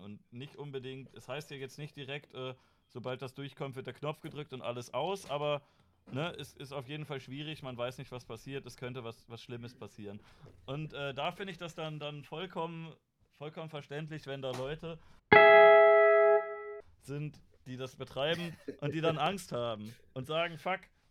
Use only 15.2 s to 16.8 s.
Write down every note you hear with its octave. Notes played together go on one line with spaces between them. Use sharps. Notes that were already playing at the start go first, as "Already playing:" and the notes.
G#4 E5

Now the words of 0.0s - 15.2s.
Und nicht unbedingt, es heißt ja jetzt nicht direkt, äh, sobald das durchkommt, wird der Knopf gedrückt und alles aus, aber ne, es ist auf jeden Fall schwierig, man weiß nicht, was passiert, es könnte was, was Schlimmes passieren. Und äh, da finde ich das dann, dann vollkommen, vollkommen verständlich, wenn da Leute